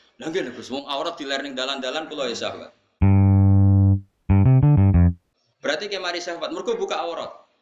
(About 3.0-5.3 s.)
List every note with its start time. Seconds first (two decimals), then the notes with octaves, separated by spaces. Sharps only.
3.02 G2
4.30 G2
4.46 C3
4.63 D3
4.77 G2
4.94 F2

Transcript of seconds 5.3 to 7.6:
Berarti kayak mari sahabat, mergo buka aurat.